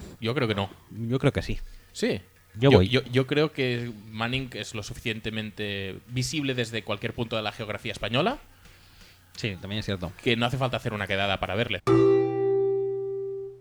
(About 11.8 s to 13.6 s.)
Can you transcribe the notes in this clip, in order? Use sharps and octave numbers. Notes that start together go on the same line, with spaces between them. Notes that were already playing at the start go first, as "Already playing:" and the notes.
B2 E4 G4